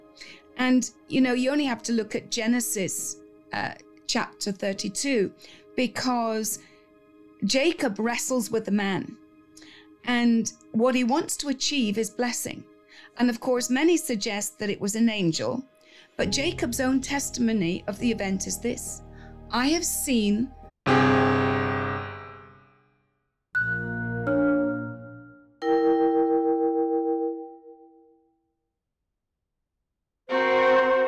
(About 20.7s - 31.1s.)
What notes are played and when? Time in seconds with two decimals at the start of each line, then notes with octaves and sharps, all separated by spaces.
20.86 G1 C3 G4 G#4
23.55 A#1 A#2 A#3 F#6
24.27 D4 C#5 F6
25.62 E4 A#4 G5
30.29 C4 F#4 A#4 C5